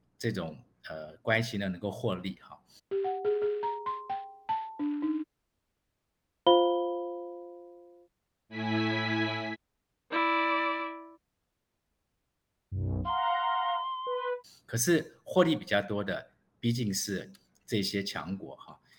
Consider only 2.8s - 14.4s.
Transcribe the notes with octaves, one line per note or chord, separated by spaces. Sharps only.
G4
F#5
G#4
G#4
A#5
C6
G5
A5
D4
D#4
F4 C5 F5 B5 G7
A2 E4 G#5 B6
E4 D5
B1 F#2
F5 F#5 A#5 C6
B4